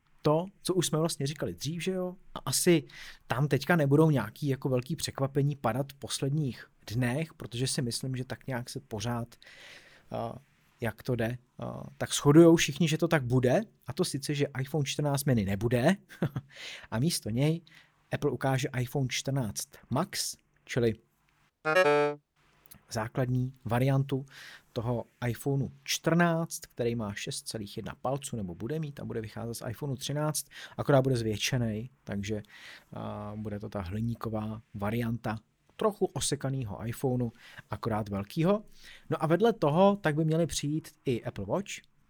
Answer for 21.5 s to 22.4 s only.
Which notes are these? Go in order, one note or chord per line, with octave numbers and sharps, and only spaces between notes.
D#3
F#3
D3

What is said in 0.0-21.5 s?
to, co už jsme vlastně říkali dřív, že jo? A asi tam teďka nebudou nějaký jako velký překvapení padat v posledních dnech, protože si myslím, že tak nějak se pořád uh, jak to jde, uh, tak shodují všichni, že to tak bude, a to sice, že iPhone 14 mini nebude, a místo něj Apple ukáže iPhone 14 Max, čili